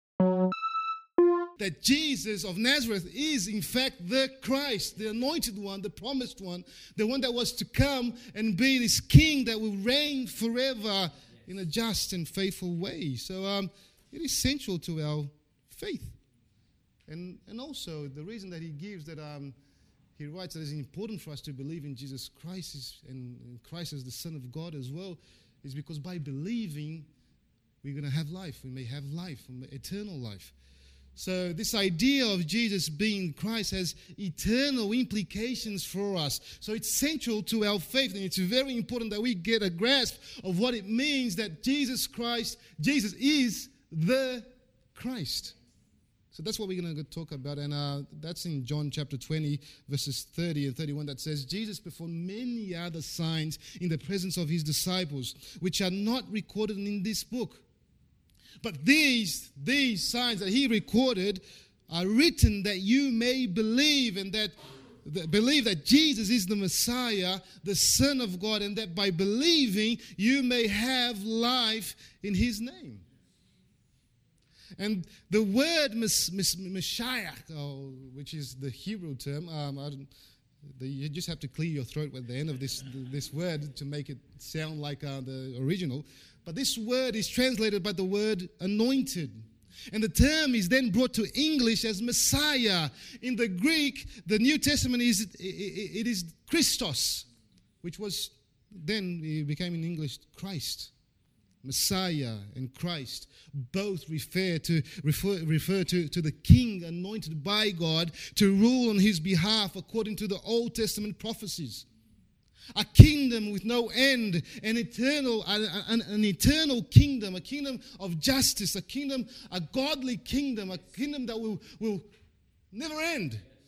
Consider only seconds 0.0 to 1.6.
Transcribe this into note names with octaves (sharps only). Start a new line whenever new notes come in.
F#3
E6
F4